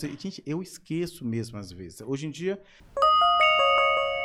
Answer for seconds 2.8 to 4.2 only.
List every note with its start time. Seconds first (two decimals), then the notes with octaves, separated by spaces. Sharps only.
2.97 C#5
3.02 D#5 D#6
3.21 F5
3.40 D#5 C#7 F7
3.59 C#5
3.78 C#5 D#6
3.97 C#5